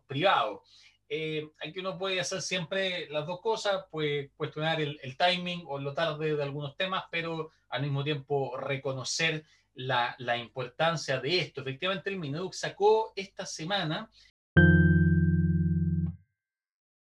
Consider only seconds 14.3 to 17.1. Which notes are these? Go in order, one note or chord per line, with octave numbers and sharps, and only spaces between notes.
F2 D#3 F3 G6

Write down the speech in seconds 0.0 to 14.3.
privados. Eh, aquí uno puede hacer siempre las dos cosas, puede cuestionar el, timing o lo tarde de algunos temas, pero al mismo tiempo reconocer la, importancia de esto. Efectivamente, el Mineduc sacó esta semana,